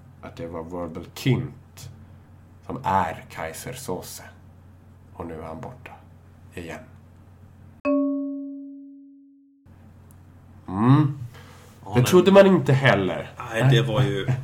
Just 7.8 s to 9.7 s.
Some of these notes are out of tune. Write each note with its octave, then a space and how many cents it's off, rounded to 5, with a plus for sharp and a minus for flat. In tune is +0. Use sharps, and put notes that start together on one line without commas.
C#4 +0 D5 -10